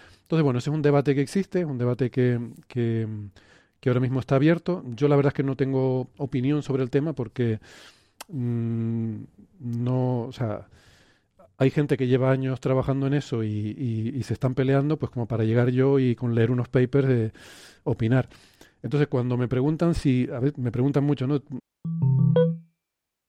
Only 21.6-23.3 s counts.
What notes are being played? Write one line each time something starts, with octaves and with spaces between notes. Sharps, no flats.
E3
C3
E3
E3 B4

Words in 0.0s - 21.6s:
Entonces, bueno, ese es un debate que existe, un debate que, que, ahora mismo está abierto. Yo la verdad es que no tengo opinión sobre el tema porque mmm, no, o sea, hay gente que lleva años trabajando en eso y, y, se están peleando, pues como para llegar yo y con leer unos papers opinar. Entonces, cuando me preguntan si, a ver, me preguntan mucho, ¿no?